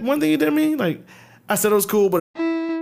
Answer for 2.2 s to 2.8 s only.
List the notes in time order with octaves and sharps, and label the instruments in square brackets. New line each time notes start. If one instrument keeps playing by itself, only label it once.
[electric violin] E4